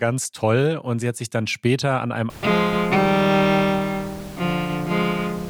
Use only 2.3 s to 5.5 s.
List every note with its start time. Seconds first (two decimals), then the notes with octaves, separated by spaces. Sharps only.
2.43 F3 G#3
2.91 D#3 G3
4.38 D3 F3
4.86 F3 G#3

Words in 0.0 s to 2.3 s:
ganz toll und sie hat sich dann später an einem